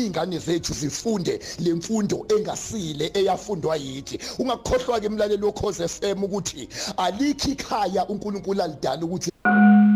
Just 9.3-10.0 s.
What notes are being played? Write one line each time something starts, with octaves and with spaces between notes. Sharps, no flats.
G#3